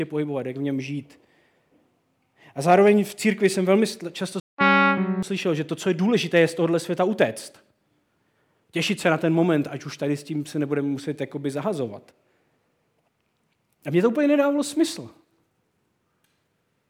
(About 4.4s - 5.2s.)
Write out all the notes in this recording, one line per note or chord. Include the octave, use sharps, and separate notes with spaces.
G3 C#4
F#3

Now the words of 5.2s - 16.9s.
slyšel, že to, co je důležité, je z tohohle světa utéct. Těšit se na ten moment, ať už tady s tím se nebudeme muset jakoby zahazovat. A mně to úplně nedávalo smysl.